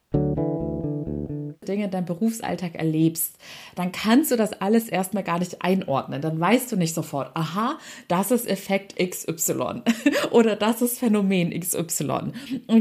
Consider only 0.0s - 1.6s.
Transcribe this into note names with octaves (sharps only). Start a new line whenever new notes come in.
D2 D3 F#3
D3 E3
D2
D3
D2
D3